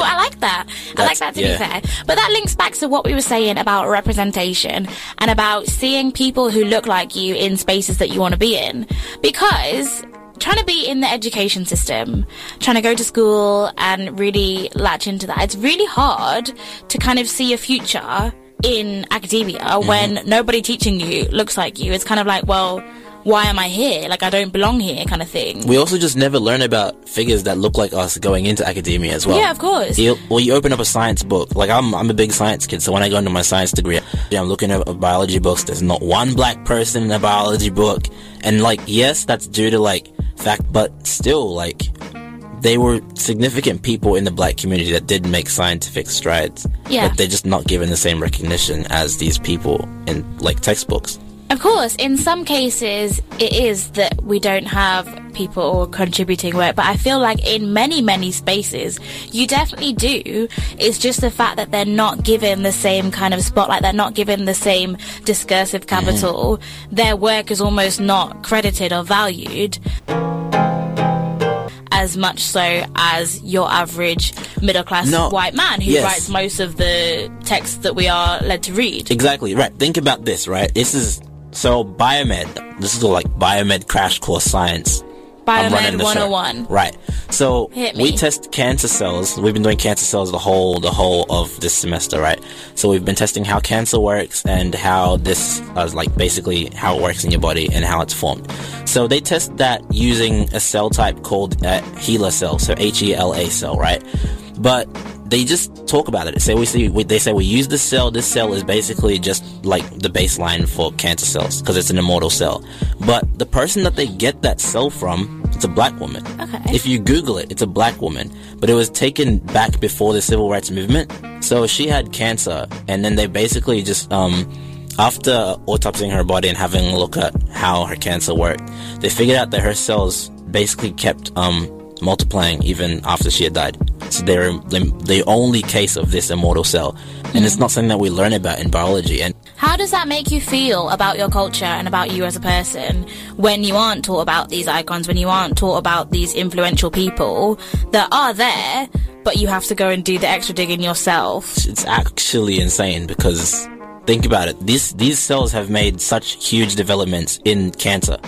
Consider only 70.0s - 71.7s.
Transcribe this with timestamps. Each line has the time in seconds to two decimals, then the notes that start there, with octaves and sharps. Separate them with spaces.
70.08 C#3 E3 A#3 C#4
70.52 C3 E3 G#3 C4 F4
70.97 C3 E3 G#3 C4
71.40 A#2 G3 A#3 C5